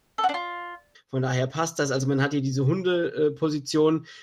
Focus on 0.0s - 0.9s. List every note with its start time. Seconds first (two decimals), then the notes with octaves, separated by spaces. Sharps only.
0.18 A4
0.24 F#4
0.29 D4
0.34 F4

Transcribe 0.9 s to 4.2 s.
Von daher passt das. Also man hat hier diese Hundeposition